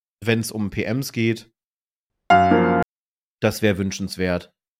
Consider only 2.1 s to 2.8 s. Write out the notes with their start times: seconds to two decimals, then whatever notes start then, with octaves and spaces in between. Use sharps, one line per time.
2.30 F#2 F5
2.51 F3 A#3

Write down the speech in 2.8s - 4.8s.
Das wäre wünschenswert.